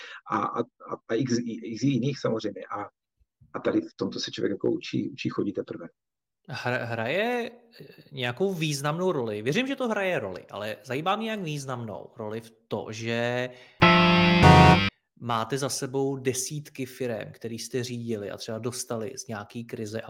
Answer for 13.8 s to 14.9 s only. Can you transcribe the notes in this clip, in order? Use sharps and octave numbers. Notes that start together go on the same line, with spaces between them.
G2 F3 E5
F2 C#3 E3 D#4 F#4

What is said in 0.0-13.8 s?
A, a, a, a x, x jiných samozřejmě. A, a tady v tomto se člověk jako učí, učí chodit teprve. Hraje nějakou významnou roli. Věřím, že to hraje roli, ale zajímá mě jak významnou roli v to, že